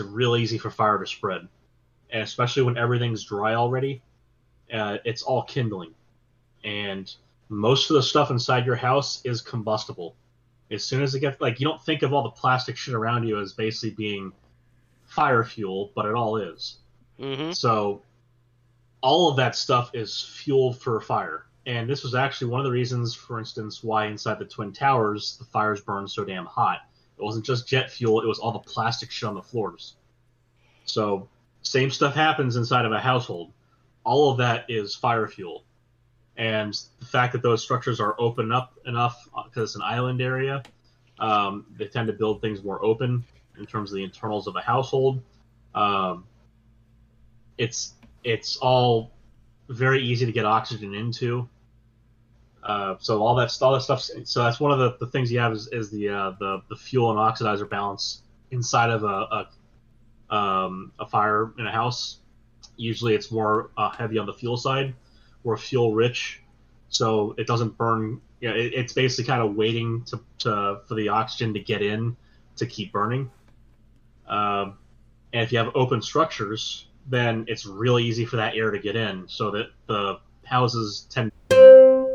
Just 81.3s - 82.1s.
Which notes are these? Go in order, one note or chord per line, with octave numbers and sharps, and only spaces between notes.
C4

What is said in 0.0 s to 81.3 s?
it real easy for fire to spread, and especially when everything's dry already, uh, it's all kindling, and most of the stuff inside your house is combustible. As soon as it gets like you don't think of all the plastic shit around you as basically being fire fuel, but it all is. Mm-hmm. So all of that stuff is fuel for a fire. And this was actually one of the reasons, for instance, why inside the Twin Towers the fires burned so damn hot. It wasn't just jet fuel, it was all the plastic shit on the floors. So same stuff happens inside of a household. All of that is fire fuel. And the fact that those structures are open up enough because it's an island area, um, they tend to build things more open in terms of the internals of a household. Um, it's it's all very easy to get oxygen into. Uh, so all that all that stuff. So that's one of the, the things you have is, is the uh, the the fuel and oxidizer balance inside of a a, um, a fire in a house. Usually, it's more uh, heavy on the fuel side. We're fuel rich, so it doesn't burn. You know, it, it's basically kind of waiting to, to for the oxygen to get in to keep burning. Um, and if you have open structures, then it's really easy for that air to get in, so that the houses tend